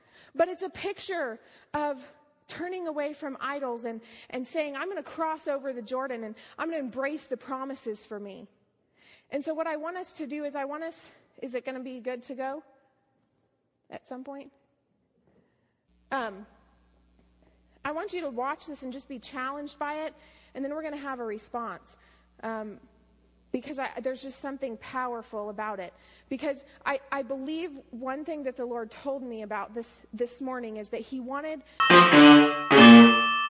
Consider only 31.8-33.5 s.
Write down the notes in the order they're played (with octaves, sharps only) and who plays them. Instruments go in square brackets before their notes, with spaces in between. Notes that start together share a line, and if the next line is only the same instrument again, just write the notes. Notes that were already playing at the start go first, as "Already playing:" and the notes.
Already playing: [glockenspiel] C#6 E6 A#6 E7 G7
[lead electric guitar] F3
D3
C#3
[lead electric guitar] A#2 [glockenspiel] D6 A6 E7 G7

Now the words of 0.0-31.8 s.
But it's a picture of turning away from idols and, and saying, I'm going to cross over the Jordan and I'm going to embrace the promises for me. And so what I want us to do is I want us, is it going to be good to go at some point? Um, I want you to watch this and just be challenged by it, and then we're going to have a response. Um, because I, there's just something powerful about it. Because I, I believe one thing that the Lord told me about this, this morning is that He wanted